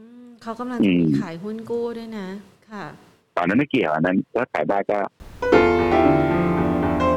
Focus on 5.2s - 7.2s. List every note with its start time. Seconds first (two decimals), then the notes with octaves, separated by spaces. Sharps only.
5.42 B4
5.52 E2 F4 A4
5.79 E2
5.91 E4 G4
6.05 D3
6.30 F3
6.57 E2
6.83 E2
7.00 C5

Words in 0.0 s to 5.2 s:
เขากำลังจะมีขายหุ้นกู้ด้วยนะค่ะตอนนั้นไม่เกี่ยวอันนั้นถ้าขายได้ก็